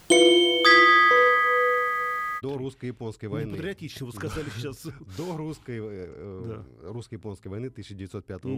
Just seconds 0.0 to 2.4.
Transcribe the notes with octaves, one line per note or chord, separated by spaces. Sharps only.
E4 F4 B4 C#7 G7
D#6 G#6 B6
B4